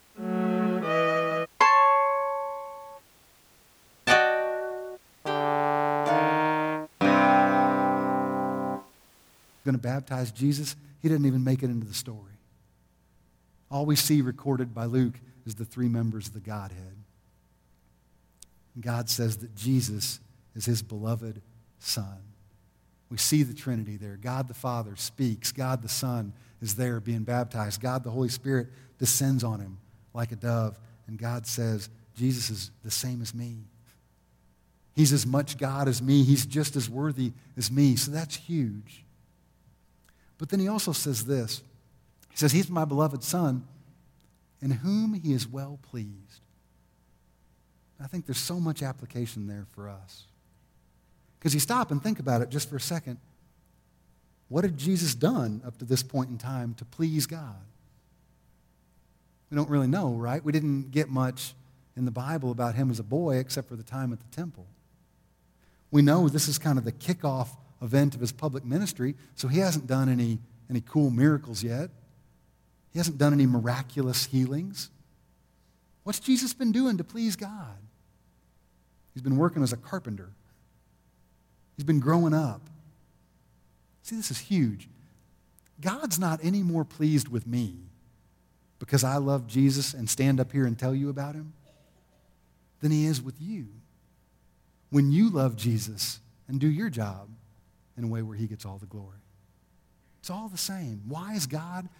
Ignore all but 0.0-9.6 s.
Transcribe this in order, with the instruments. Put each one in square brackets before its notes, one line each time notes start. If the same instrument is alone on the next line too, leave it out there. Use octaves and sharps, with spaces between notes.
[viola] F#3 A3
E3 D#5
[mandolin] C#5 A5 C6
[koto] F#4 D5 D#5 F#5 G5 A5
[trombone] D3 [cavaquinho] G4 G#4 G5
[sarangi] D#3 [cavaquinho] D5 F5 F#5
[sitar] G2 C3